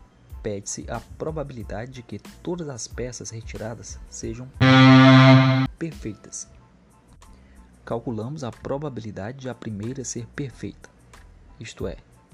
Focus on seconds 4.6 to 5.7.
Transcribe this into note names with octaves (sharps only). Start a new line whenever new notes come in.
C3